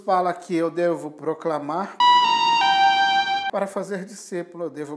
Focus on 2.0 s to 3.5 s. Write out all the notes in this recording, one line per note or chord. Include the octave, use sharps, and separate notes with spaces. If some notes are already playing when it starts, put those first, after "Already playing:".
Already playing: B5
A#5
G5